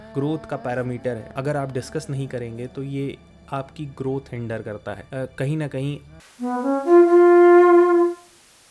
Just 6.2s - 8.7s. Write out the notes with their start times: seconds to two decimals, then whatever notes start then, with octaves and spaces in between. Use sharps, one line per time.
6.40 B3
6.62 C#4
6.85 F4
7.06 F4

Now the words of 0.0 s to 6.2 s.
ग्रोथ का पैरामीटर है। अगर आप डिस्कस नहीं करेंगे तो ये आपकी ग्रोथ हिंडर करता है। कहीं ना कहीं